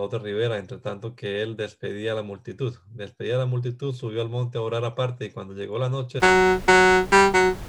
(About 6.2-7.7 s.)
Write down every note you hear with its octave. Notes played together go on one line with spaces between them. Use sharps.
F#3
F#3
G3
F#3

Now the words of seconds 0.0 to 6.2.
otra ribera, entre tanto que él despedía a la multitud. Despedía a la multitud, subió al monte a orar aparte, y cuando llegó la noche